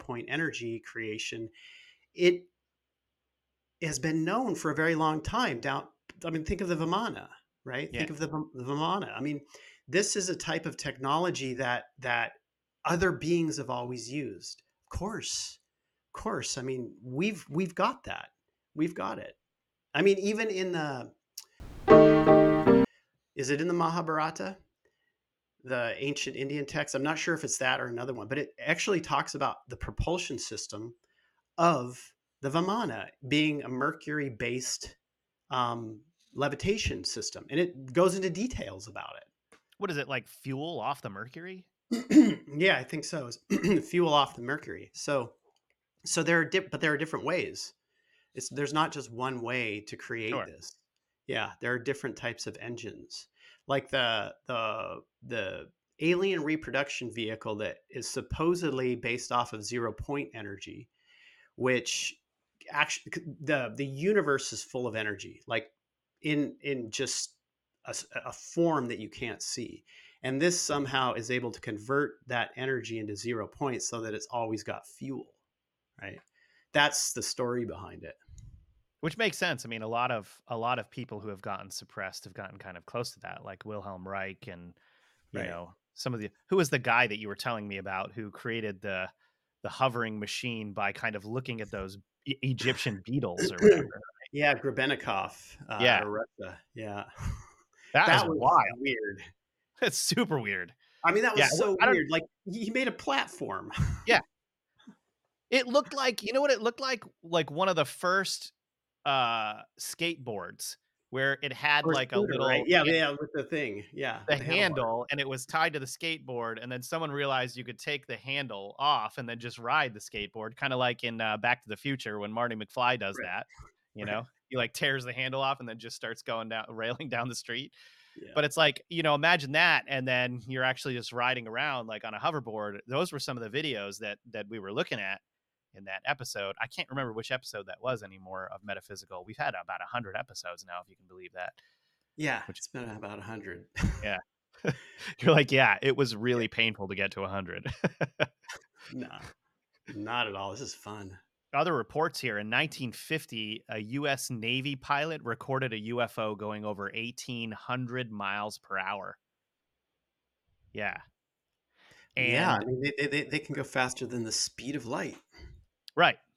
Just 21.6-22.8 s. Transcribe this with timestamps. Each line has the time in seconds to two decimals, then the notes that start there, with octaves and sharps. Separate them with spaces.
21.88 D#3 A3 D#4 G4
22.26 D#3 A3 D#4 G4
22.66 C3 G3 A#3